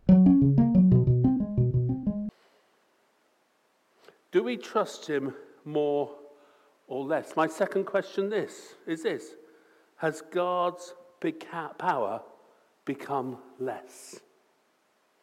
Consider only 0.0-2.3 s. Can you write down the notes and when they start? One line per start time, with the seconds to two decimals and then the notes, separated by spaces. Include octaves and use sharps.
0.09 F#3
0.26 C#4
0.42 C#3
0.58 A#3
0.75 F#3
0.92 B2
1.07 B2
1.24 C4
1.40 G#3
1.57 B2
1.74 B2
1.89 C4
2.07 G#3